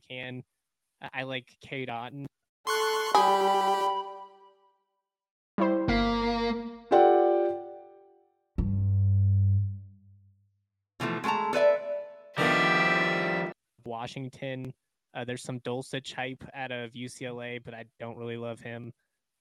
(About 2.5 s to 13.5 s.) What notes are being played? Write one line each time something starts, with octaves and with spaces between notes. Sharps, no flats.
A4 C6 C#6 F#6
G3 G4 G#4 B5
G3 E4 C5
G1 A#3 F5 B6
F4 G4 A4 D5 F#5 G5
G2
B2 E3 F3 A3
G#3 A3 A4 A5 A#5
A4 B4 D5 E5
D3 D#3 F3 G3 B3 G4 E5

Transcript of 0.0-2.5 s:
can, I, I like Cade Otton,